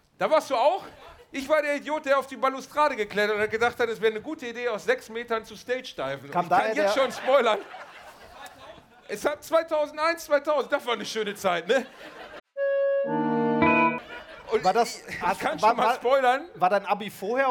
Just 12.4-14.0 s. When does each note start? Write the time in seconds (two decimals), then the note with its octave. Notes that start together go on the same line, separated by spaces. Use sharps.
12.56 C#5
13.06 D#3 A#3 D4
13.62 E4 B4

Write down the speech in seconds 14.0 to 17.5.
Und War das- ich, hast- ich kann war- schon mal spoilern, War dein Abi vorher